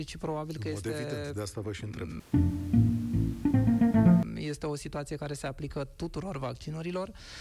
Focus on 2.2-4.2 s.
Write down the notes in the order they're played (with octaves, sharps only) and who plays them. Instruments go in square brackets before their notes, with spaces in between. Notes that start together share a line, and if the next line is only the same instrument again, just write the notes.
[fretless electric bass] F1 F2 C3 D4
A1 A2 A#3
A1 A2
D4
A1 A2 C4
A#3
A#3
A1 A2 A3
F3